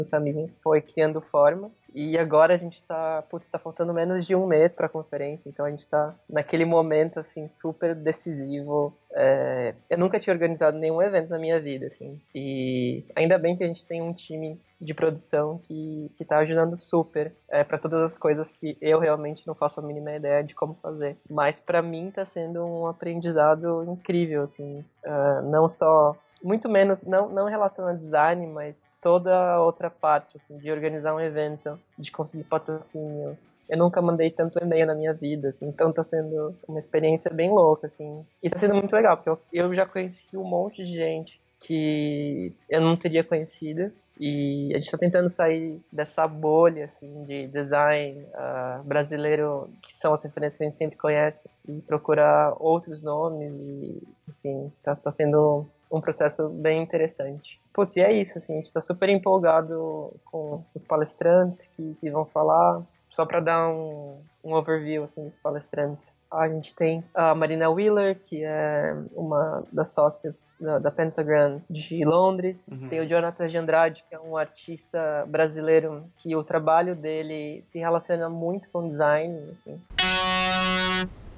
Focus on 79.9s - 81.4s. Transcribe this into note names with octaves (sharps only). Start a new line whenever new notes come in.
F#3 F#4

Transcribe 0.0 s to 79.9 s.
caminho, foi criando forma. E agora a gente tá, putz, tá faltando menos de um mês para a conferência, então a gente tá naquele momento assim super decisivo. É, eu nunca tinha organizado nenhum evento na minha vida, assim, e ainda bem que a gente tem um time de produção que, que tá ajudando super é, para todas as coisas que eu realmente não faço a mínima ideia de como fazer. Mas para mim tá sendo um aprendizado incrível, assim, uh, não só muito menos, não, não relacionado a design, mas toda a outra parte, assim, de organizar um evento, de conseguir patrocínio. Eu nunca mandei tanto e-mail na minha vida, assim, então tá sendo uma experiência bem louca, assim. E tá sendo muito legal, porque eu, eu já conheci um monte de gente que eu não teria conhecido. E a gente está tentando sair dessa bolha assim, de design uh, brasileiro, que são as referências que a gente sempre conhece, e procurar outros nomes. E, enfim, está tá sendo um processo bem interessante. Putz, e é isso, assim, a gente está super empolgado com os palestrantes que, que vão falar. Só para dar um, um overview assim, dos palestrantes. A gente tem a Marina Wheeler, que é uma das sócias da, da Pentagram de Londres. Uhum. Tem o Jonathan de Andrade, que é um artista brasileiro que o trabalho dele se relaciona muito com design. Assim.